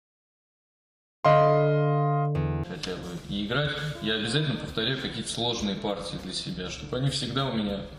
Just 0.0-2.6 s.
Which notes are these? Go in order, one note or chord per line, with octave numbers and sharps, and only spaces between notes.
D3 D#5 F5 B5 C6
E2